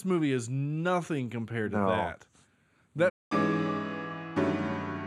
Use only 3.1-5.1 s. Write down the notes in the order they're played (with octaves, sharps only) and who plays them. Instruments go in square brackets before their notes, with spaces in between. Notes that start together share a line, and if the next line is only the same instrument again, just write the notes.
[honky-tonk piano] G#2 E3 G#3 C#4 D6
G2 D#3 F#3 A3 C#4